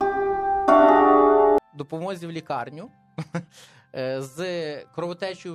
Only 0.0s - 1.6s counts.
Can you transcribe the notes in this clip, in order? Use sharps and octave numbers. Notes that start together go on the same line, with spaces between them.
G4
D4 F#4 E5 F5
G#4